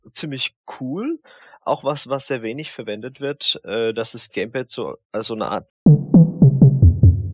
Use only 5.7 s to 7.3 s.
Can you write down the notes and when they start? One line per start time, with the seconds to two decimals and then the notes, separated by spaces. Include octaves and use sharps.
5.86 D3
6.14 E3
6.42 C3
6.62 C3
6.82 E2
7.03 F2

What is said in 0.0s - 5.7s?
ziemlich cool. Auch was, was sehr wenig verwendet wird, äh, dass das Gamepad so also eine Art